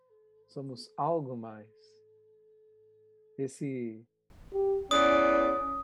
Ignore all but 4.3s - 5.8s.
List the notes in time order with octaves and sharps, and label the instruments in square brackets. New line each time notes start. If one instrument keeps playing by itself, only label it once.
[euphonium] G4
[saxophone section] E2 B4 D5 [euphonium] C#4 [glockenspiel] D#6